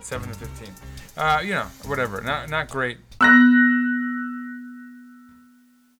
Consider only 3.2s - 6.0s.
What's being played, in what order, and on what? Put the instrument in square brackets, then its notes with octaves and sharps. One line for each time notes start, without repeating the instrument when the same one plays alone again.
[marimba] B3 [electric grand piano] E6 F#6 A#6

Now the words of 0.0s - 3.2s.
7 of 15. Uh, you know, whatever. Not not great